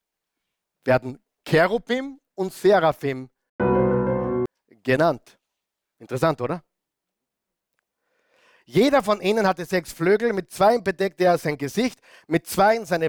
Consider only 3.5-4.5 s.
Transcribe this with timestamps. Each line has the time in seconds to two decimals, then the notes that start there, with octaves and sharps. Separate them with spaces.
3.60 C2 B2 B4
3.75 C5
3.91 B4
4.06 C5
4.24 B2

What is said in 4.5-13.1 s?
genannt. Interessant, oder? Jeder von ihnen hatte sechs Flügel, mit zwei bedeckte er sein Gesicht, mit zwei seine